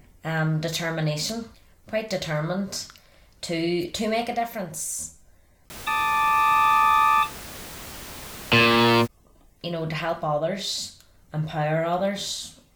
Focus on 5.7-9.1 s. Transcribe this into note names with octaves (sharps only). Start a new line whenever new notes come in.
A5 D6 D#6
A#2